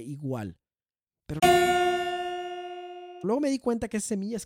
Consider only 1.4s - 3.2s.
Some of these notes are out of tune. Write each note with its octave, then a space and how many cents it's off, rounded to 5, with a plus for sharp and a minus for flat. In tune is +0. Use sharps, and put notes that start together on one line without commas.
F4 +40 F5 +0 C#6 +15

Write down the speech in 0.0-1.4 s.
igual. Pero